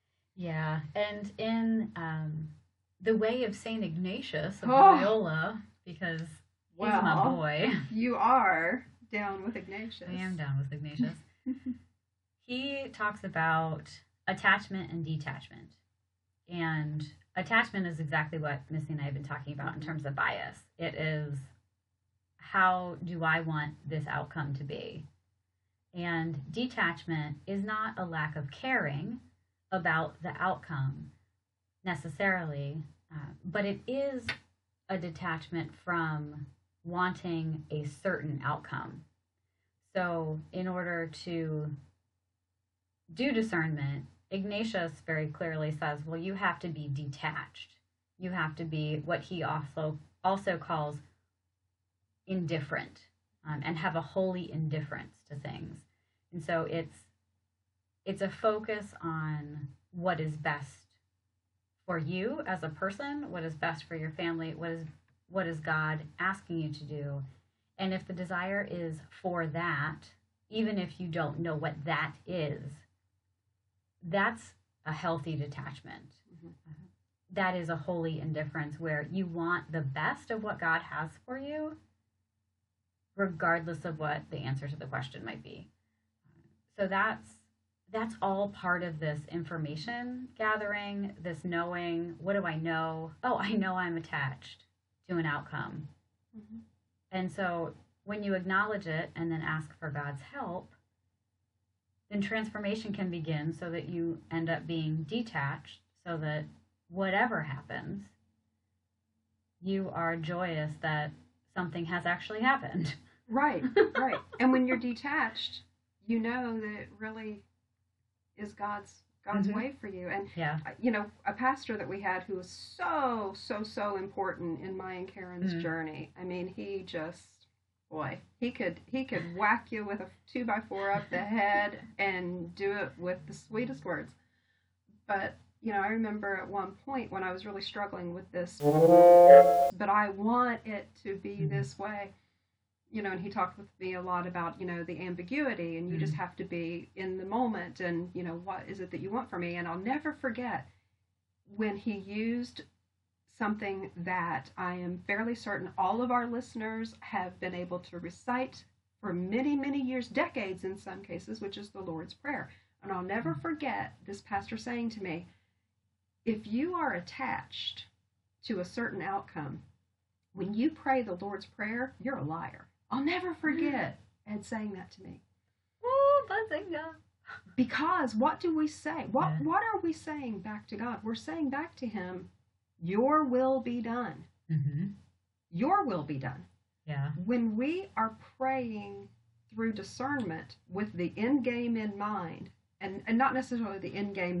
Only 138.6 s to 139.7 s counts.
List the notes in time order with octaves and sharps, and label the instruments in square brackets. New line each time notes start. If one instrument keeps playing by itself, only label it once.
[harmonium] D3
D#3
E3
[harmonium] F3 [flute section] E4
[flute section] A4 C#5 F5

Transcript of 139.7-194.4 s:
but I want it to be Mhm. this way. You know, and he talked with me a lot about, you know, the ambiguity and you just Mhm. have to be in the moment and, you know, what is it that you want from me? And I'll never forget when he used something that I am fairly certain all of our listeners have been able to recite for many, many years, decades in some cases, which is the Lord's Prayer. And I'll never forget this pastor saying to me, if you are attached to a certain outcome, when you pray the Lord's Prayer, you're a liar. I'll never forget Ed saying that to me. Bazinga. Because what do we say? What Yeah. what are we saying back to God? We're saying back to him, your will be done. Mm-hmm. Your will be done. Yeah. When we are praying through discernment with the end game in mind, and, and not necessarily the end game